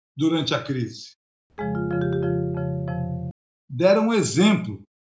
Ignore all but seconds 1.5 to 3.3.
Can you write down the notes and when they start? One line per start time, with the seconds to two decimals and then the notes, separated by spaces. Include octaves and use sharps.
1.58 F2 C#3 F3 G#3 G#4
1.75 F4
1.91 F2 C#3 F3 F4
2.01 G4
2.13 G4
2.22 F2 C#3 F3 F4
2.54 F2 C#3 F3
2.88 F2 C3 F3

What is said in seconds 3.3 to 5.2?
Deram exemplo